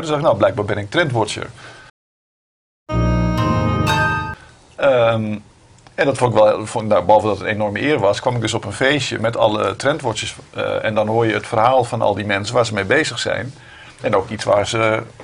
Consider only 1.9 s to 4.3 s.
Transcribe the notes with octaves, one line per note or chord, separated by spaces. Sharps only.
A#1 D#4
F1 D#2 G#2 C4
A5 D#6 G6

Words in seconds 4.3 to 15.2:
Um, en dat vond ik wel, vond, nou, behalve dat het een enorme eer was, kwam ik dus op een feestje met alle trendwatchers. Uh, en dan hoor je het verhaal van al die mensen waar ze mee bezig zijn. En ook iets waar ze,